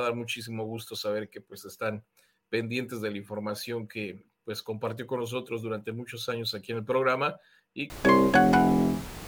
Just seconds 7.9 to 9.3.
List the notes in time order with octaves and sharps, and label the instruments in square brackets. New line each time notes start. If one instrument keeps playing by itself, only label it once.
[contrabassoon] C2 [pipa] C#5 C6
[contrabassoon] F1 [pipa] C#5 F#5
[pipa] E3 F#5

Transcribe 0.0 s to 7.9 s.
a dar muchísimo gusto saber que pues están pendientes de la información que pues compartió con nosotros durante muchos años aquí en el programa y